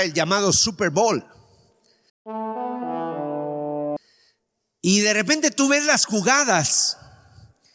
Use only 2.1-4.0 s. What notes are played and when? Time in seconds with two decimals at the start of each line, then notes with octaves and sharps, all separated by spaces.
2.27 A3
2.55 B3
2.83 E3
3.12 D3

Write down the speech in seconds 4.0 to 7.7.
Y de repente tú ves las jugadas